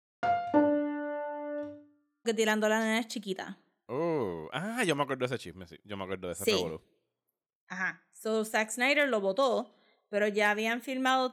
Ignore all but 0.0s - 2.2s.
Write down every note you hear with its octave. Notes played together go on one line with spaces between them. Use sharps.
F5
D4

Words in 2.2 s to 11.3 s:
que tirando a las nenas chiquitas. Oh, ah, yo me acuerdo de ese chisme, sí. Yo me acuerdo de ese Sí. revolú. Ajá. So Zack Snyder lo votó, pero ya habían filmado